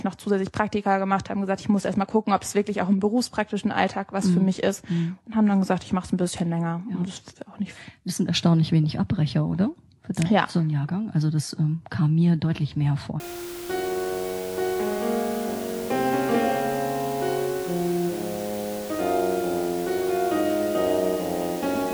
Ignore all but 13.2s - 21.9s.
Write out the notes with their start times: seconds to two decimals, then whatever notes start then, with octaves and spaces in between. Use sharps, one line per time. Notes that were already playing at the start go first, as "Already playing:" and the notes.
Already playing: F4
13.69 F#2 F#4
14.57 F#4
14.79 G#3
15.01 A#3
15.46 F#2
15.90 C3 C4
16.12 C#4
16.29 A#3
16.34 C#3 C4
17.22 F#4
17.66 F3
18.10 G#2
18.90 D#4
18.98 F#2 F4
19.42 F2
19.86 F#2 F#4
20.08 F4
20.31 G#2 D#4
20.75 F#2 D#4
21.18 F2
21.62 F#2 C#4
21.76 C#4